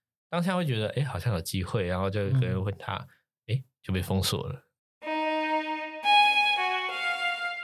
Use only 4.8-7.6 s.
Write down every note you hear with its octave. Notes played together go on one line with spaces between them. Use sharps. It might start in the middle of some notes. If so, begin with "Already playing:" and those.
D#4
G#5
F#4
F5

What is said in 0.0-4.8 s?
当下会觉得哎、诶好像有机会，然后就可能问他，哎、就被封锁了。